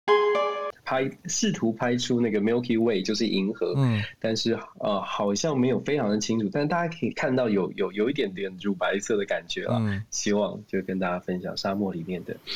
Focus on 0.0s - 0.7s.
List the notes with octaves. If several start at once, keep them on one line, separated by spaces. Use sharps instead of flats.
G#4 G#5 C6
D5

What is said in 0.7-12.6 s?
拍试图拍出那个 Milky Way 就是银河，嗯，但是呃好像没有非常的清楚，但是大家可以看到有有有一点点乳白色的感觉了。嗯，希望就跟大家分享沙漠里面的